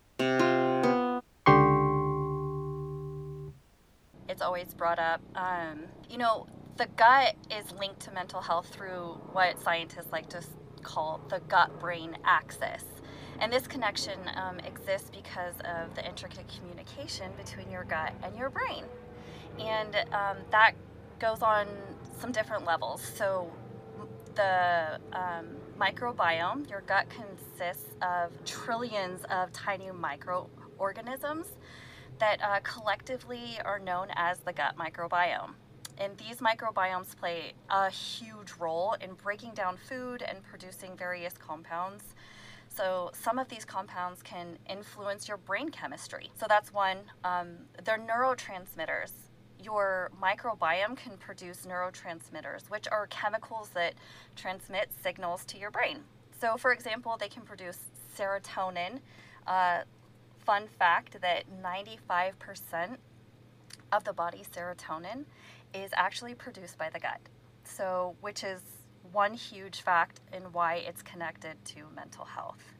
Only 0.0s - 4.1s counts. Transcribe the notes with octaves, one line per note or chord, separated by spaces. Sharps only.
C3
F4
B3
C#2 D3 G4 C6 C#6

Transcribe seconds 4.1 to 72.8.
it's always brought up, um, you know, the gut is linked to mental health through what scientists like to call the gut brain axis. And this connection um, exists because of the intricate communication between your gut and your brain. And um, that goes on some different levels. So, the um, microbiome, your gut consists of trillions of tiny microorganisms that uh, collectively are known as the gut microbiome. And these microbiomes play a huge role in breaking down food and producing various compounds so some of these compounds can influence your brain chemistry. So that's one. Um, they're neurotransmitters. Your microbiome can produce neurotransmitters, which are chemicals that transmit signals to your brain. So, for example, they can produce serotonin. Uh, fun fact that 95% of the body's serotonin is actually produced by the gut. So, which is one huge fact in why it's connected to mental health.